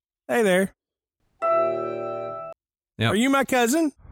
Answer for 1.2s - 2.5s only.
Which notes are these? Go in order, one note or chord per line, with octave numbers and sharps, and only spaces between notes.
D#2 A#2 E5 G5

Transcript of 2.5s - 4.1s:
yep. are you my cousin?"